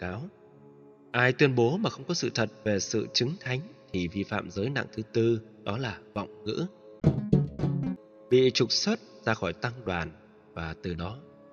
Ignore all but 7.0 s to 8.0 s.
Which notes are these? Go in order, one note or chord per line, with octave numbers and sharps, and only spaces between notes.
B2 D3 D#3 G#3
G#3
C#3 F3 F#3 C4
C#2
C#3 F3 F#3
F#3 C4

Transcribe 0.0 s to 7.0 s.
cáo. Ai tuyên bố mà không có sự thật về sự chứng thánh thì vi phạm giới nặng thứ tư, đó là vọng ngữ,